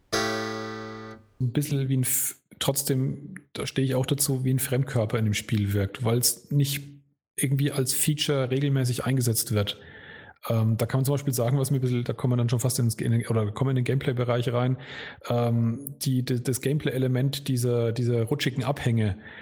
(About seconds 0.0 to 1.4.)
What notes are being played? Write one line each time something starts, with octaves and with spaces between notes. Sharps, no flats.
A2 A3 G4 C#5 F5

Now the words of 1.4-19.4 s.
ein bisschen wie ein, trotzdem, da stehe ich auch dazu, wie ein Fremdkörper in dem Spiel wirkt, weil es nicht irgendwie als Feature regelmäßig eingesetzt wird. Ähm, da kann man zum Beispiel sagen, was mir ein bisschen, da kommen wir dann schon fast ins, in oder kommen in den Gameplay-Bereich rein, ähm, die, die, das Gameplay-Element dieser, dieser rutschigen Abhänge,